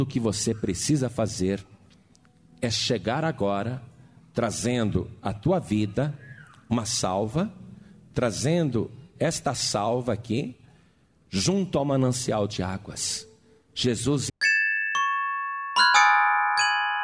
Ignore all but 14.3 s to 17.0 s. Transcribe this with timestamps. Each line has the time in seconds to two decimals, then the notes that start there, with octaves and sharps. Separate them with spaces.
14.41 G#6 A6 C#7 E7
14.95 C#6
15.76 B5 C6 F6 F#6 G#6
15.94 G#5 D#6 E6 A6 C#7 D7
16.57 G#6 D#7 F#7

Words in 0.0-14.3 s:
o que você precisa fazer é chegar agora trazendo a tua vida uma salva, trazendo esta salva aqui junto ao manancial de águas. Jesus